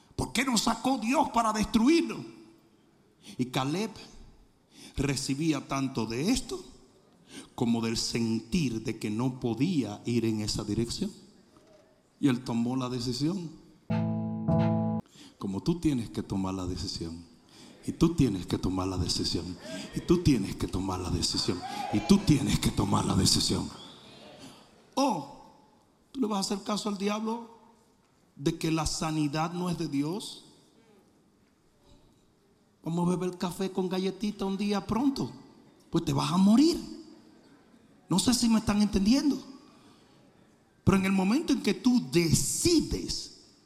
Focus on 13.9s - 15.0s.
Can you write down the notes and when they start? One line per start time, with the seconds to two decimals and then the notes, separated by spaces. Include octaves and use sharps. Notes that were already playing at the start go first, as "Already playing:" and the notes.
Already playing: A2 E3 B4 B5
14.48 A2 E3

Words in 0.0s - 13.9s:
¿Por qué nos sacó Dios para destruirlo? Y Caleb recibía tanto de esto como del sentir de que no podía ir en esa dirección. Y él tomó la decisión,